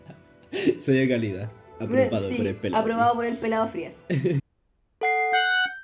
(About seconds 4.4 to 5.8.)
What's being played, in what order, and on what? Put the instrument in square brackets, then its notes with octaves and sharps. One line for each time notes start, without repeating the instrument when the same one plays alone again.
[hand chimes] A4 F#5 C7
[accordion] F#5 [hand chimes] G6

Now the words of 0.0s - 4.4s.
Soy de calidad. Aprobado Sí, por el pelado. aprobado por el pelado Frías.